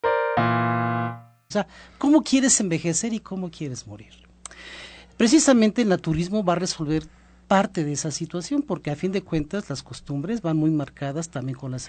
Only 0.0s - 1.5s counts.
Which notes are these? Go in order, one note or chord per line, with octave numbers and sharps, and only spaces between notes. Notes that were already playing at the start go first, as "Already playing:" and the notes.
A#4 C5 D5
A#2 E3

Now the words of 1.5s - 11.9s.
sea, ¿cómo quieres envejecer y cómo quieres morir? Precisamente el naturismo va a resolver parte de esa situación, porque a fin de cuentas las costumbres van muy marcadas también con las